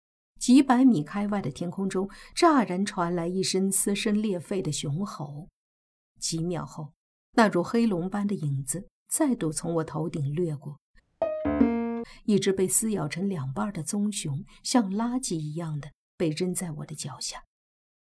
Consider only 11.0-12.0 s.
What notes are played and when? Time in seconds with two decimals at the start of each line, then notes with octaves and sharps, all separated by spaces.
11.22 D#5
11.45 D2
11.60 A#3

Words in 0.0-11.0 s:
几百米开外的天空中，乍然传来一声撕声裂肺的雄吼。几秒后，那如黑龙般的影子再度从我头顶掠过，